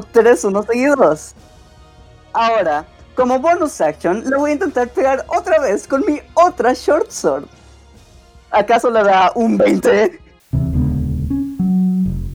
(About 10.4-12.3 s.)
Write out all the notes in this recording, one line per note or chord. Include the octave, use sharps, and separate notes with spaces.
D#1 E2 C3
D#1 C#2 D3 B3
C#4
F#3
F1